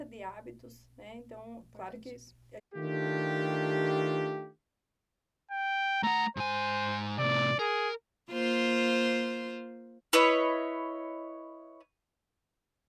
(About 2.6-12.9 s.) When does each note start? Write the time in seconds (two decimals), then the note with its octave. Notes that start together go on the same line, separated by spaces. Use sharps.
2.74 D#3 A3 D4 F4 G4
5.51 G5
6.03 A3 F#5 A#5
6.37 G#2 C5 G#5
7.19 A2 C3 D5
7.59 G#4 A#4
8.31 A#3 F4 C5
10.13 E4 B4 C#5 D#5